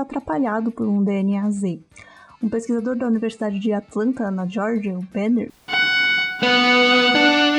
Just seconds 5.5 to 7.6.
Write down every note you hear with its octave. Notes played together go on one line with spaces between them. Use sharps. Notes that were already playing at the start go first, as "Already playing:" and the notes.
F#5
B3 F#5
D4